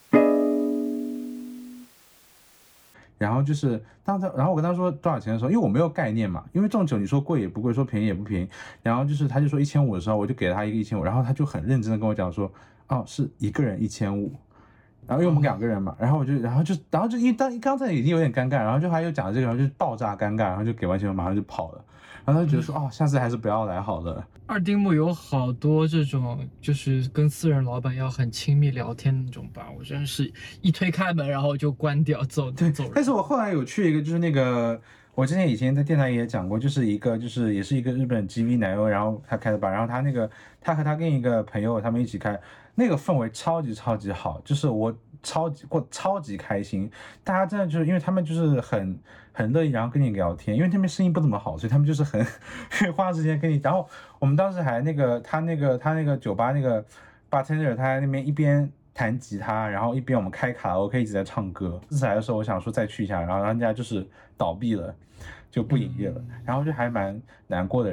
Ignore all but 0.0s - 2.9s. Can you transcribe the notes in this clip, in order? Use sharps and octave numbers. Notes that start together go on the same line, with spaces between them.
B3 D4 G#4 D#5 E5